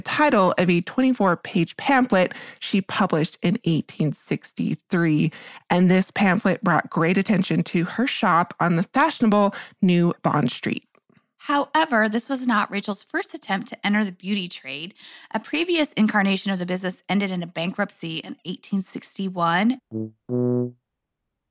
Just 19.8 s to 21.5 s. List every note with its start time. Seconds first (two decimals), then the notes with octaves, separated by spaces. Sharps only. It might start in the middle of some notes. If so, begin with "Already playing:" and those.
19.92 A2
20.30 B2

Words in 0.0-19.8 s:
title of a 24 page pamphlet she published in 1863. And this pamphlet brought great attention attention to her shop on the fashionable New Bond Street. However, this was not Rachel's first attempt to enter the beauty trade. A previous incarnation of the business ended in a bankruptcy in 1861,